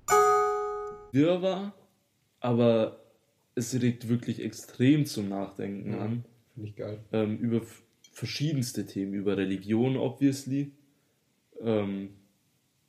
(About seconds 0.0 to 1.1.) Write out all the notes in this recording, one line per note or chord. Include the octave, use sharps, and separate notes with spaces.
G#4 F#5 D6